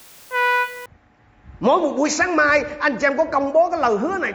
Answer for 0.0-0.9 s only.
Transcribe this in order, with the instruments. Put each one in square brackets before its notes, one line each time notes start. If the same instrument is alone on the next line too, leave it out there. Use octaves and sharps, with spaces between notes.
[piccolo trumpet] B4